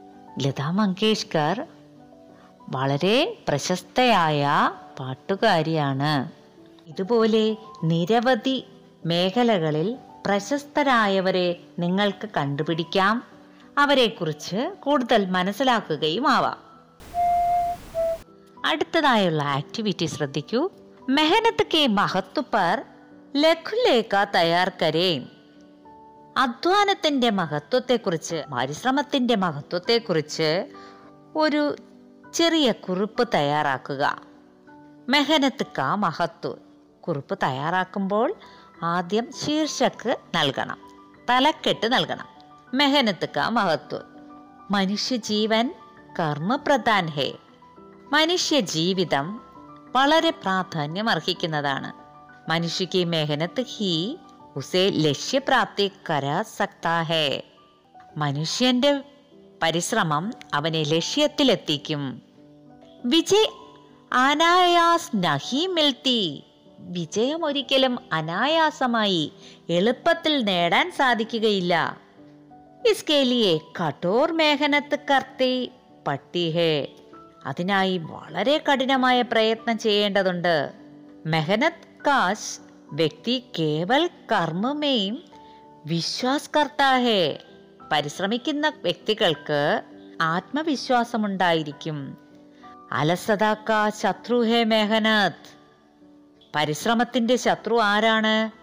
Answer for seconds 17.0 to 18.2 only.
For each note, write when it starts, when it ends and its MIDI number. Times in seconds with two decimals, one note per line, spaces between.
17.15 17.72 77
17.95 18.13 76